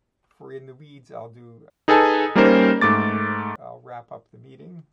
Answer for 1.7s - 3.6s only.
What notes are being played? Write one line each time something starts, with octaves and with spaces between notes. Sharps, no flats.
D#4 G#4 A4 B4 G#5 A5
G3 A#3 C#4 D#4 A#4 C5
G#2 A3 D6 A6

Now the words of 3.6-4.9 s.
I'll wrap up the meeting.